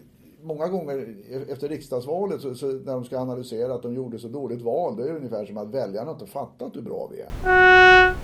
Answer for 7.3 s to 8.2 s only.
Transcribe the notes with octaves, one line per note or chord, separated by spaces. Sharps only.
F#4